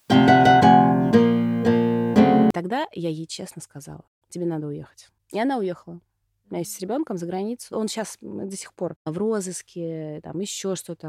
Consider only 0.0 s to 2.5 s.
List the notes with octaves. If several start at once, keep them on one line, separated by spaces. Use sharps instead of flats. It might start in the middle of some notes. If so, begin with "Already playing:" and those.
D2 C3 F3 F5 G5
E5 F#5
E5 F#5
D2 C3 F3 F#5 G#5
A#2 F3 A#3
A#2 F3 A#3
D2 C#3 F#3 A3 C4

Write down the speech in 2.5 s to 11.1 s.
тогда я ей честно сказала, тебе надо уехать. И она уехала вместе с ребенком за границу. Он сейчас до сих пор в розыске, там еще что-то